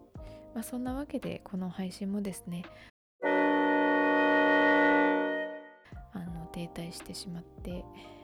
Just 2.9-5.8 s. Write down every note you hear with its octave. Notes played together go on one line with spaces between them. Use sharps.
F#3 A#3 D4 F#4 B4 D#5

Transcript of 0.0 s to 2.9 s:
まあそんなわけでこの配信もですね